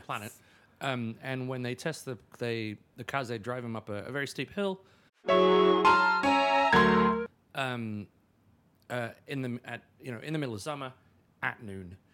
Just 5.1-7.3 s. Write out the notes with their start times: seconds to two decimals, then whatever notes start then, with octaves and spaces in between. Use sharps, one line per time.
5.29 F#3 E4 G#4 C#5 E5 C#6
5.85 A5 A#5 C6 F6 D#7
6.23 C#4 C#5 E5 G#5 A#5
6.73 D2 F#3 A3 A#4 C6 G#6